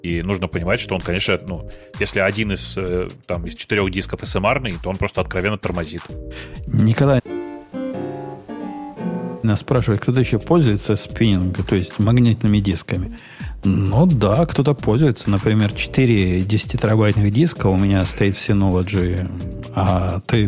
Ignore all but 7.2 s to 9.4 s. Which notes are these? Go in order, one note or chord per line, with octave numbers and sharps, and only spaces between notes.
D4 F4 A4
G3 C4 D4
G#2 C#3 G3 D4 F4 F#4
A#3 D4 A4 C#5 D5
G3 C#4 D4
B2 D3 F3 F#3 G#3 A3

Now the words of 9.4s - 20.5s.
нас спрашивает, кто-то еще пользуется спиннингом, то есть магнитными дисками. Ну да, кто-то пользуется. Например, 4 10-терабайтных диска у меня стоит в Synology. А ты,